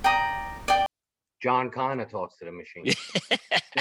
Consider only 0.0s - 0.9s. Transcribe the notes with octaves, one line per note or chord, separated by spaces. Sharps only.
D5 G5 A#5 D#6
D5 G5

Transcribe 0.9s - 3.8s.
John Connor talks to the machine.